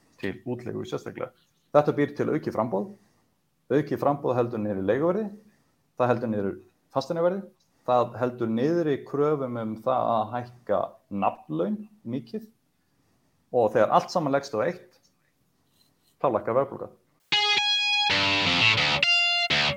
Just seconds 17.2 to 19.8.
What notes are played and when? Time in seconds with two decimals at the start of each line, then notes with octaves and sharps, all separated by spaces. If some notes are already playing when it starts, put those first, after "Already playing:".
17.33 G#4
17.58 G#5
18.11 G2
18.46 F2
18.60 A2
18.78 D2
19.04 F5
19.51 D2